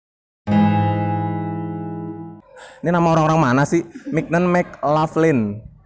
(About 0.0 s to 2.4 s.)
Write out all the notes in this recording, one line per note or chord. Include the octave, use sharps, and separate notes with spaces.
G#2 E3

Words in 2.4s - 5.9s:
ini nama orang-orang mana sih? Dan McLaughlin.